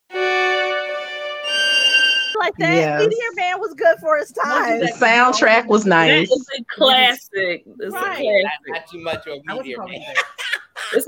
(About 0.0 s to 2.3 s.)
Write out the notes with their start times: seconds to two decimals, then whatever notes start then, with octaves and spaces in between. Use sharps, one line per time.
0.12 F#4 D5
0.88 D5
1.46 G6 F7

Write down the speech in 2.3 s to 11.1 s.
like that. Yes. Meteor Man was good for his time. The soundtrack was nice. is a classic. It's Right. a classic. not too much of I Meteor Man. It's